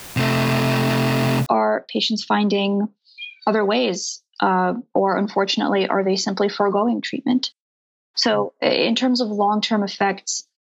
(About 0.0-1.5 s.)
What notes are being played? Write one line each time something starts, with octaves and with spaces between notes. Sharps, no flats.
C3 A3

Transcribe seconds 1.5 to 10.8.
are patients finding other ways, uh, or unfortunately, are they simply foregoing treatment? So, in terms of long term effects,